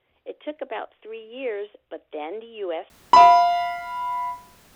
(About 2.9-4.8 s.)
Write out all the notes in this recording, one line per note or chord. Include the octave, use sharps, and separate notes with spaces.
F5 B5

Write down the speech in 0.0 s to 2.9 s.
It took about three years, but then the U.S.